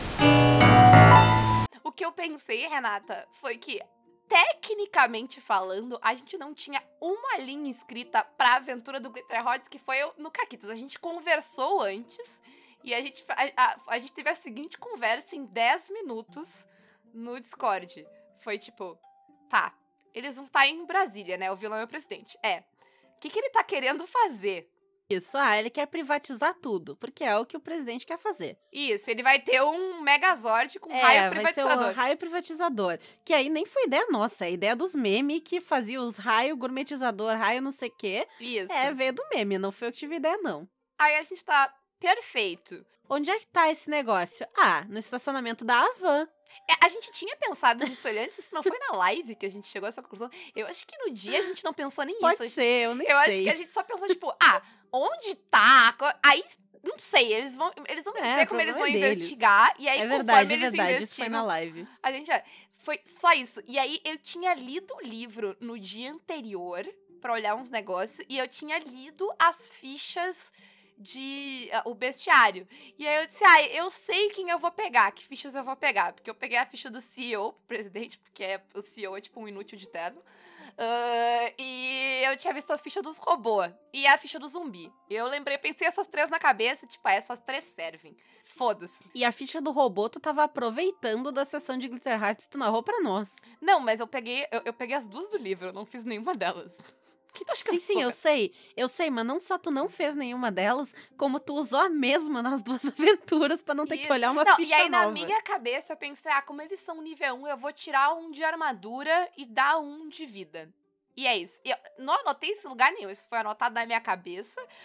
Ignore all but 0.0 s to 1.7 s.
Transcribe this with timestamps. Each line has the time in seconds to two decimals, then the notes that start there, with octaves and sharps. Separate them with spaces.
0.19 B2 D4 G#4
0.60 B1 A2 C#5 F#5
0.93 A1
1.11 A5 B5